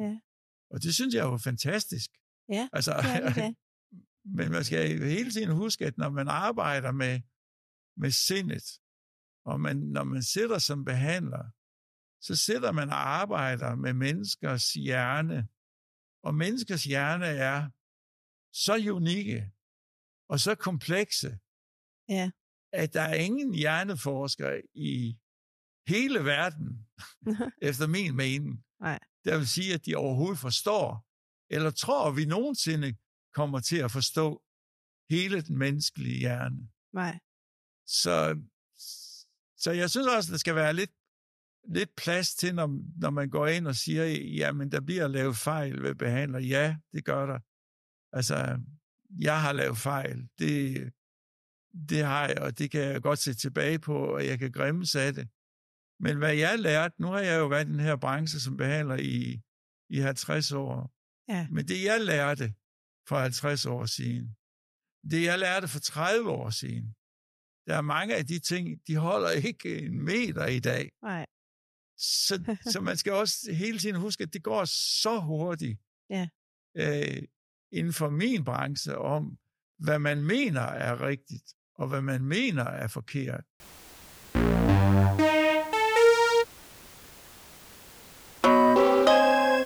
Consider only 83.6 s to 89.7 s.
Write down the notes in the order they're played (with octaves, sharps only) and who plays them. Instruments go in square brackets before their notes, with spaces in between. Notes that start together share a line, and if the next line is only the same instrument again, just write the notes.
[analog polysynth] A#1
G2
D#4
A4
A#4
[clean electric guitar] B2 [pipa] F#3 [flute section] D#5 B5 G6
[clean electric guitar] C4 C#5 [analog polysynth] G4 [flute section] B4 E6
[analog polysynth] C5 G#6 E7 [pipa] D#5 [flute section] G#5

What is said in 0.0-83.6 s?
Ja. Og det synes jeg er jo fantastisk. Ja, altså, det det. Men man skal hele tiden huske, at når man arbejder med, med sindet, og man, når man sidder som behandler, så sidder man og arbejder med menneskers hjerne, og menneskers hjerne er så unikke og så komplekse, ja. at der er ingen hjerneforsker i hele verden, efter min mening, Nej. der vil sige, at de overhovedet forstår, eller tror, vi nogensinde kommer til at forstå hele den menneskelige hjerne. Nej. Så, så jeg synes også, at der skal være lidt lidt plads til, når, når man går ind og siger, jamen der bliver lavet fejl ved behandler. Ja, det gør der. Altså, jeg har lavet fejl. Det, det har jeg, og det kan jeg godt se tilbage på, og jeg kan grimmes af det. Men hvad jeg lærte, nu har jeg jo været i den her branche som behandler i, i 50 år. Ja. Men det jeg lærte for 50 år siden, det jeg lærte for 30 år siden, der er mange af de ting, de holder ikke en meter i dag. Nej. Så, så man skal også hele tiden huske, at det går så hurtigt ja. øh, inden for min branche om, hvad man mener er rigtigt, og hvad man mener er forkert.